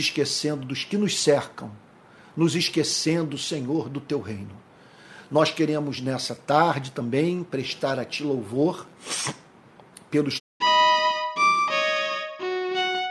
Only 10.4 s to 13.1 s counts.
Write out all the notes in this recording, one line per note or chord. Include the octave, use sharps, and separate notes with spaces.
D#5 B5
D6
C#5 D#5
F#4
F#5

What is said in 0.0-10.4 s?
esquecendo dos que nos cercam, nos esquecendo, Senhor, do teu reino. Nós queremos nessa tarde também prestar a Ti louvor pelos